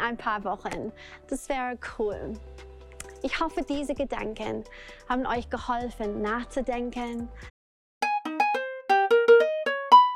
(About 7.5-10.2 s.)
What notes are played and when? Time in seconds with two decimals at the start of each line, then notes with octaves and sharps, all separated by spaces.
8.02 G#5
8.25 D#4
8.40 G#5
8.54 C5
8.89 G4
9.11 A#4
9.28 A#4
9.40 D#5
9.66 C#5
9.92 B5